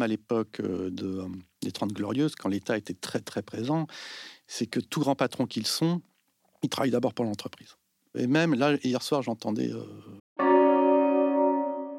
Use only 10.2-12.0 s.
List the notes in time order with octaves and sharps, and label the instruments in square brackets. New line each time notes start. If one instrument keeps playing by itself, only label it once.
[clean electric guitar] C#4 C#5 [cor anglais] D#4 [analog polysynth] F#4 D5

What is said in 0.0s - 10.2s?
à l'époque euh, de, des Trente Glorieuses, quand l'État était très très présent, c'est que tout grand patron qu'ils sont, ils travaillent d'abord pour l'entreprise. Et même là, hier soir, j'entendais euh,